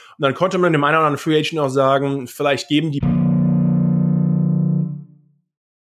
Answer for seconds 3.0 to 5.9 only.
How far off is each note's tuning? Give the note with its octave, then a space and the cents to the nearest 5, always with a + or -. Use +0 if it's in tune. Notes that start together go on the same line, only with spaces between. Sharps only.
D3 +0 F3 +25 A#3 +35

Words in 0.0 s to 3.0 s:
Und dann konnte man dem einen oder anderen Free Agent auch sagen, vielleicht geben die